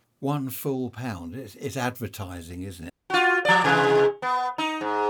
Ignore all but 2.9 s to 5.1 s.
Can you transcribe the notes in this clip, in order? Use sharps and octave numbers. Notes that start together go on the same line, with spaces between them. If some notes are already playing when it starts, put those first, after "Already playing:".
F4 F#4
F3 D5
C3 E3 G#3
B3
D#4
G#2